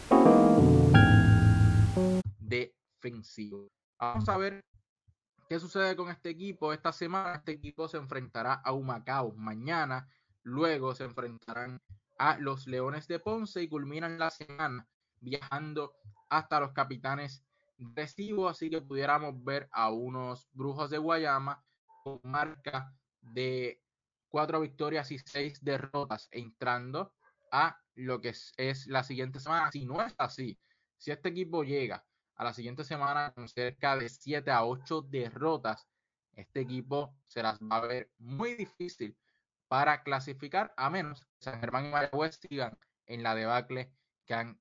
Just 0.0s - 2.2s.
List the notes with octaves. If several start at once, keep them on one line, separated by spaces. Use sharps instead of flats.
A#3 C4 C#4 E4 F#4 G#4
E3 G#3 A#3 B3 D#4
F2 B2 D3
A1 E2 G#2 G5 F6 G#6
F#3